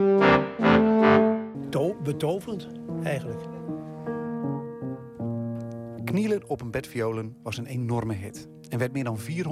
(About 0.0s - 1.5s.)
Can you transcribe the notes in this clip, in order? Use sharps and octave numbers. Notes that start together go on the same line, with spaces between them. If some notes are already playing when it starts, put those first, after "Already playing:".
Already playing: G3
D2 C3 E3 A#3 D4
E2 C3 G3 A3 D4
G2 D3 G3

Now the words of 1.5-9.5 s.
betoverend, eigenlijk. Knielen op een bed violen was een enorme hit en werd meer dan